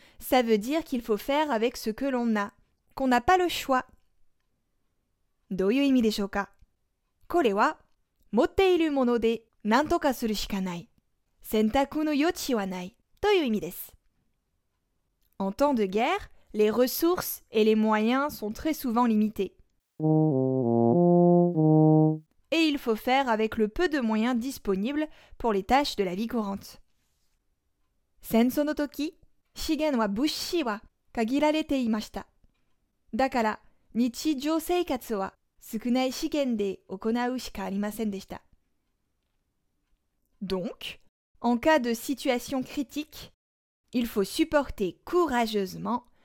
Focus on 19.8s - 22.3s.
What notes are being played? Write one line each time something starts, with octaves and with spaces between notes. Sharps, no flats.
D#3
C3
A#2
F3
D#3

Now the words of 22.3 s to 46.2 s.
et il faut faire avec le peu de moyens disponibles pour les tâches de la vie courante. Senso toki, shigen wa bushi wa kagirarete imashita. Dakara, nichijou seikatsu wa sukunai shigen de okonau. Donc, en cas de situation critique, il faut supporter courageusement